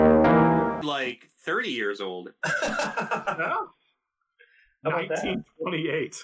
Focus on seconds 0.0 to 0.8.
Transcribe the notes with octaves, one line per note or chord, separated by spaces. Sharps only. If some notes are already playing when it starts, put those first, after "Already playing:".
Already playing: D#2 D#3 D#4
E3 A#3